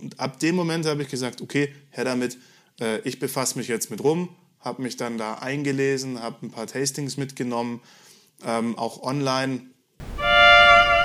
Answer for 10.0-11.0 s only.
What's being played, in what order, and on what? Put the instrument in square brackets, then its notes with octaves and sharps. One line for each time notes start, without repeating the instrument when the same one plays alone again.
[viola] D5 F5